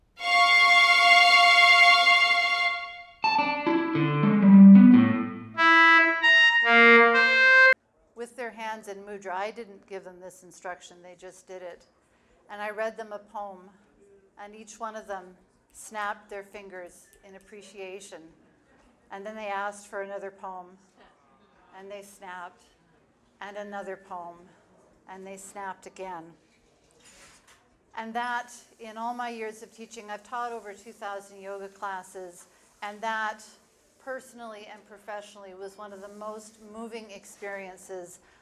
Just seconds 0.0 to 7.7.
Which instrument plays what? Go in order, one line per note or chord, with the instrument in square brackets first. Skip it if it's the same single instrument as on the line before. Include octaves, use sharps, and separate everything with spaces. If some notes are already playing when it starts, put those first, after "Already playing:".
[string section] F5 C#6
[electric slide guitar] A5
D4
E4
D3
G#3
G3
B3
A2
[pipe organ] E4
A#5
A#3
C5